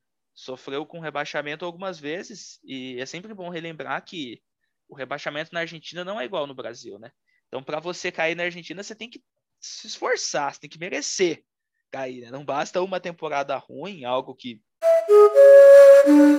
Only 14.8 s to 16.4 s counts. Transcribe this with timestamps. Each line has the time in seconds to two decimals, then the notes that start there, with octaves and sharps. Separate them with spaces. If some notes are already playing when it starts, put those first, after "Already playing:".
14.83 E5
15.08 G#4
15.35 C#5
16.06 D4